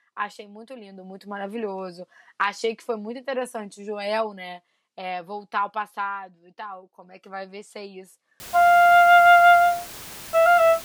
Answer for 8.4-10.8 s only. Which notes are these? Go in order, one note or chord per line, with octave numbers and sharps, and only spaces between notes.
F5
E5
F5
E5